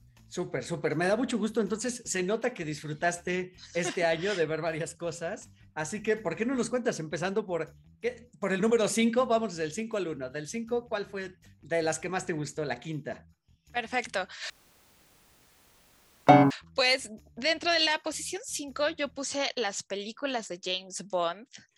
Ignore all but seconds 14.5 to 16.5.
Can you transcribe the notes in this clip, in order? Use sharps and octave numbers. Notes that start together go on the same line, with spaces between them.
B1 C#3 D4 F#5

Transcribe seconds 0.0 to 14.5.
Súper, súper. Me da mucho gusto. Entonces, se nota que disfrutaste este año de ver varias cosas. Así que, ¿por qué no nos cuentas? Empezando por, ¿qué? por el número 5, vamos del 5 al 1. Del 5, ¿cuál fue de las que más te gustó? La quinta. Perfecto.